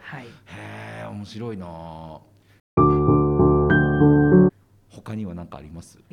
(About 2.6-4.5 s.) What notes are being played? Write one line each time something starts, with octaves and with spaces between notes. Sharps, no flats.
D2 D6
D2
D2
D2 G6
D3
F#3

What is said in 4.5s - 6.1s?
他には何かあります？